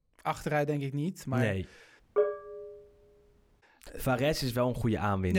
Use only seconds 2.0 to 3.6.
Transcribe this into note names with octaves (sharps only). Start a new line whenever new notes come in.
G#4 D5